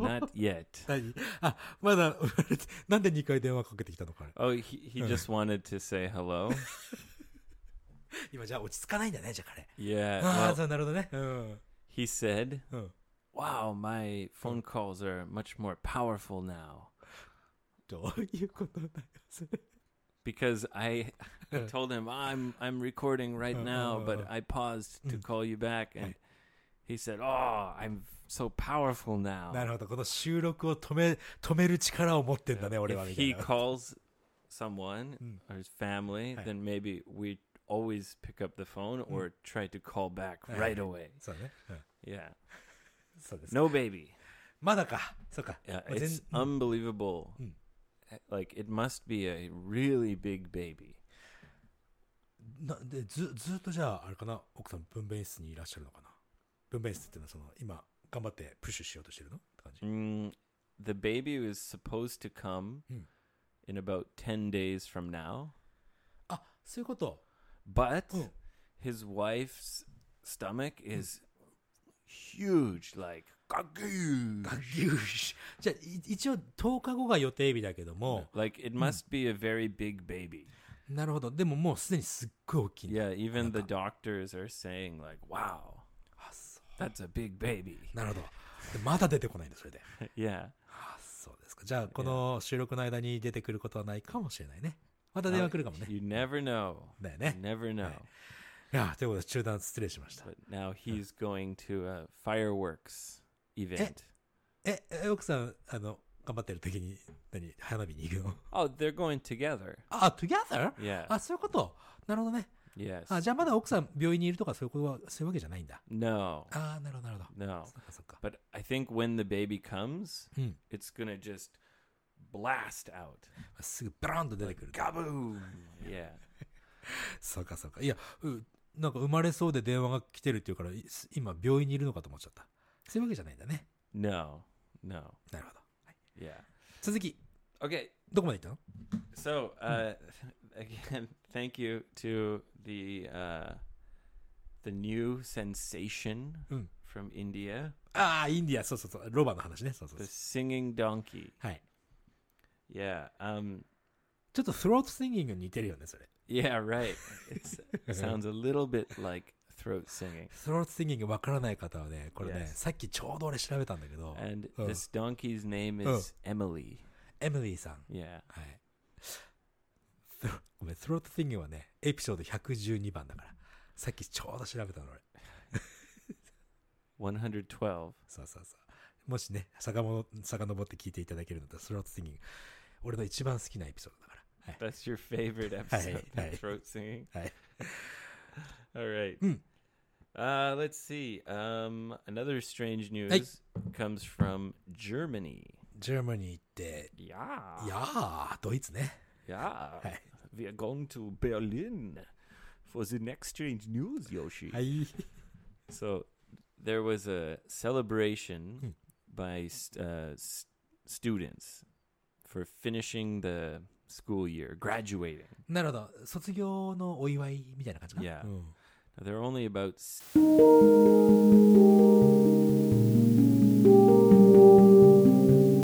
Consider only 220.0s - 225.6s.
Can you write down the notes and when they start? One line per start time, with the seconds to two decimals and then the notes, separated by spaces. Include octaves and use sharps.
220.16 D#4
220.39 A#4
220.61 G#3
220.86 G#4
221.09 G#3
221.32 G#3
221.55 G4
221.79 A#4
222.02 C#3
222.25 D#4
222.49 C#3
222.71 A#2
222.95 A#3
223.18 C#4
223.42 G#3
223.65 G4
223.88 A#4
224.11 G3
224.34 G4
224.58 G3
224.82 C#3
225.05 C4
225.29 C#3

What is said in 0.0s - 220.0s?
not yet. 何あ、まだ、なんで2回電話かけてきたのかね。Oh, he he just wanted to say hello. 今じゃあ落ち着かないんだね、じゃあ彼。Yeah. ああ、 Well, そう、なるほどね。うん。he said, うん。"Wow, my phone calls are much more powerful now." どういうことだよ、それ。because I told him I'm I'm recording right Uh, now, uh, but uh. I paused to call you back, and he said, "Oh, I'm so powerful な now." るほど。この収録を止め、止める力を持ってんだね、俺は、 If みたい he な。calls someone Mm. or his family, Right. then maybe we always pick up the phone or try to call back Right. right away. そうね。うん Yeah, そうです。no baby. まだか。そうか。Yeah, まあ全 it's unbelievable. Mm. Like it must be a really big baby. なでずずっとじゃああれかな奥さん分娩室にいらっしゃるのかな 分娩室っていうのはその今頑張ってプッシュしようとしてるのって感じ、 Mm, the baby was supposed to come Mm. in about 10 days from now, あそういうこと but Mm. his wife's stomach is huge, like gagoo. ガギューシじゃあい一応10日後が予定日だけども、 Like it must be a very big baby. なるほどでももうすでにすっごい大きいんだ Yeah, even the doctors are saying like, "Wow, あそう That's a big baby." なるほど でまだ出てこないんだそれで yeah. あそうですかじゃあこの収録の間に出てくることはないかもしれないね また電話来るかもね You never know. だよ You ね never know. いやということで中断失礼しました But now he's going to a fireworks event. ええ奥さんあの頑張ってる時に 何花火に行くの？Oh, they're going together. あ together? Yeah. あそういうことなるほどね Yes. あ、じゃあまだ奥さん病院にいるとかそういうことは、そういうわけじゃないんだ。No. ああ、なるほど、なるほど。No. そっかそっか。But I think when the baby comes, うん。it's to just blast out. すぐバーンと出てくる。Kaboom. Yeah. そうかそうか。いや、うなんか生まれそうで電話が来てるっていうから、い今病院にいるのかと思っちゃった。そういうわけじゃないんだね。No. No. なるほど。はい、Yeah. 続き、Okay. どこまで行った の So, uh, again, thank you to the uh, the new sensation Mm. from India, ああ、インディア、そうそうそう。ロバの話ね。そうそう the そう。singing donkey. はい。Yeah. Um. ちょっとスロートシンギングに似てるよね、それ。Yeah. Right. It's, it sounds a little bit like throat singing. スロートシンギングわからない方はね、これね、 Yes. さっきちょうど俺調べたんだけど、 And うん this donkey's name is Emily. エミリーさん。Yeah. はい。ごめん、スロートシンギングはね、エピソード112番だから。さっきちょうど調べたの俺。112. そうそうそう。もしね、遡遡って聞いていただけるのと、スロートシンギング。俺の一番好きなエピソードだから。はい。That's your favorite episode. Throat singing. はい。All right. Mm. Uh, let's see. Um, another strange news comes from Germany. Germany 行って、いやー、いやー、ドイツね。Yeah. Hi. We are going to Berlin for the next strange news, Yoshi. Hi. So there was a celebration hmm. by uh, students for finishing the school year, graduating. なるほど。卒業のお祝いみたいな感じかな。Yeah.、うん、They're only about